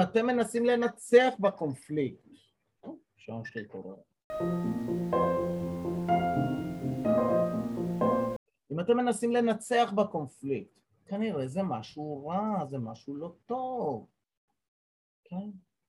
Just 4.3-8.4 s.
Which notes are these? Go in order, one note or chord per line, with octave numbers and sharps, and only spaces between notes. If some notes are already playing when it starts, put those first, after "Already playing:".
Already playing: D#5
F3
A#2
F3
F2 C5
F3
F2
F3
F2 F5
C3 D#3
F2
C3 D#3
A#2 D#5
C5
F3 D#5
A#2
F3
A#2 C5